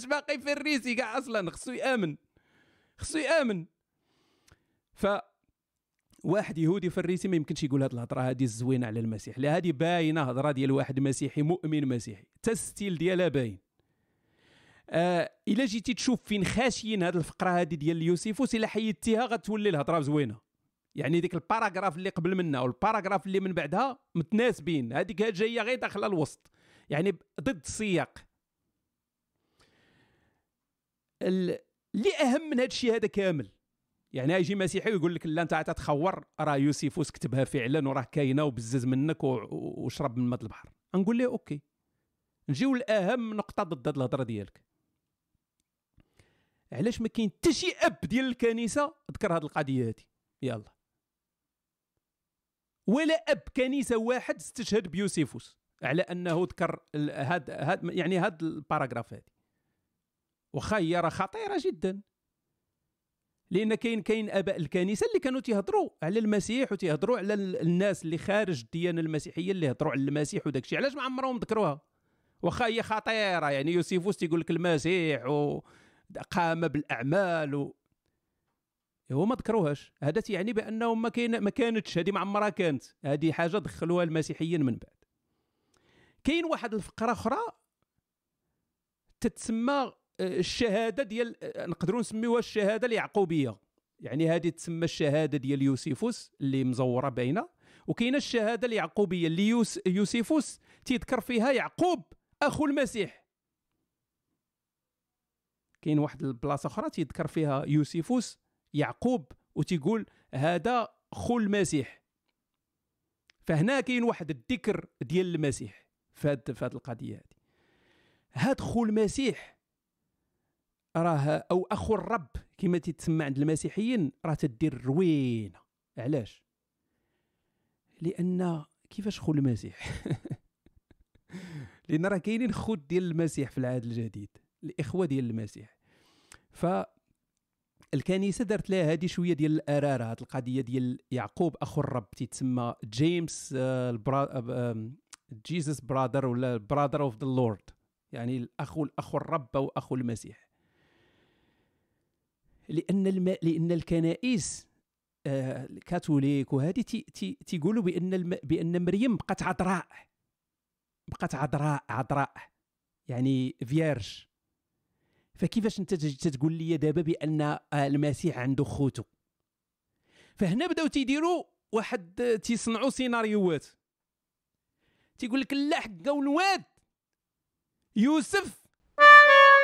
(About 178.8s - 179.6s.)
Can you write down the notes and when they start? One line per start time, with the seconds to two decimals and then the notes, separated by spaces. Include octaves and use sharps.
179.00 D5
179.28 C#5